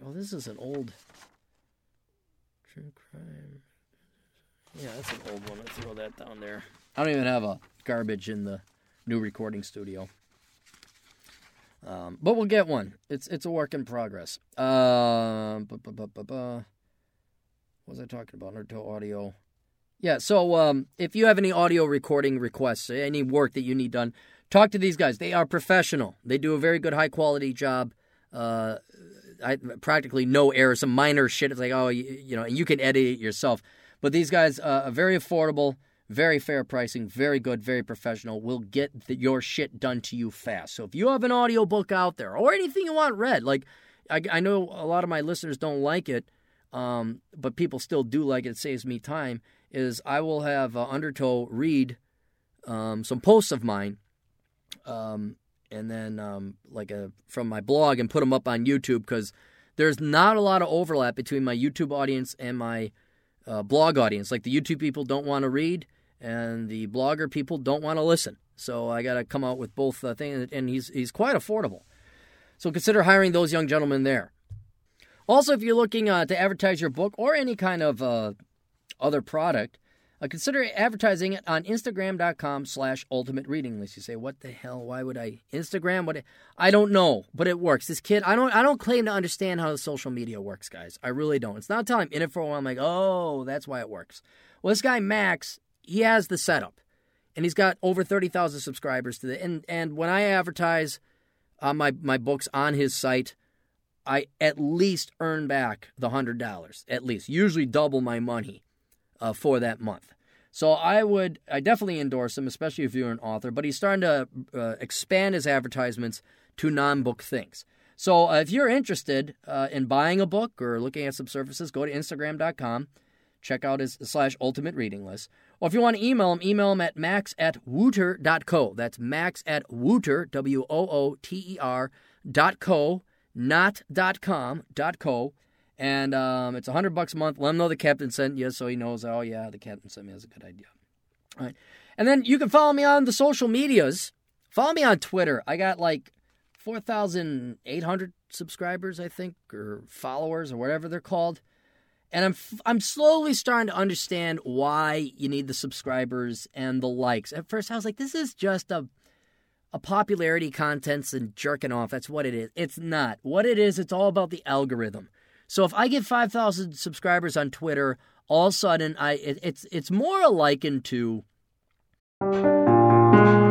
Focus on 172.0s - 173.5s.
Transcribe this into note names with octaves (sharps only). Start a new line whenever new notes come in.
G3
D4
A#2
A#2
G#3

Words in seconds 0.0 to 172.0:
Oh, this is an old. True crime. Yeah, that's an old one. Let's throw that down there. I don't even have a garbage in the new recording studio. Um, but we'll get one. It's it's a work in progress. Uh, what was I talking about? Undertow audio. Yeah. So um, if you have any audio recording requests, any work that you need done, talk to these guys. They are professional. They do a very good, high quality job. Uh, I, practically no errors. Some minor shit. It's like oh, you, you know, and you can edit it yourself. But these guys uh, are very affordable. Very fair pricing, very good, very professional. Will get the, your shit done to you fast. So if you have an audiobook out there or anything you want read, like I, I know a lot of my listeners don't like it, um, but people still do like it. It saves me time. Is I will have uh, Undertow read um, some posts of mine, um, and then um, like a from my blog and put them up on YouTube because there's not a lot of overlap between my YouTube audience and my uh, blog audience. Like the YouTube people don't want to read, and the blogger people don't want to listen. So I got to come out with both uh, things, and he's he's quite affordable. So consider hiring those young gentlemen there. Also, if you're looking uh, to advertise your book or any kind of uh, other product, uh, consider advertising it on Instagram.com slash ultimate reading list. You say, what the hell? Why would I Instagram? What I don't know, but it works. This kid, I don't I don't claim to understand how the social media works, guys. I really don't. It's not until I'm in it for a while I'm like, oh, that's why it works. Well, this guy Max he has the setup, and he's got over thirty thousand subscribers to the and and when I advertise uh, my my books on his site, I at least earn back the hundred dollars at least, usually double my money uh, for that month. So I would, I definitely endorse him, especially if you're an author. But he's starting to uh, expand his advertisements to non-book things. So uh, if you're interested uh, in buying a book or looking at some services, go to Instagram.com, check out his slash ultimate reading list. Or if you want to email him, email him at max at wooter.co. That's max at wooter, W O O T E R, dot co, not dot com, dot co. And um, it's 100 bucks a month. Let him know the captain sent you so he knows, oh, yeah, the captain sent me. That's a good idea. All right. And then you can follow me on the social medias. Follow me on Twitter. I got like 4,800 subscribers, I think, or followers, or whatever they're called and I'm I'm slowly starting to understand why you need the subscribers and the likes. At first, I was like, this is just a a popularity contest and jerking off. That's what it is. It's not. What it is, it's all about the algorithm. So if I get five thousand subscribers on Twitter, all of a sudden, I it, it's it's more likened to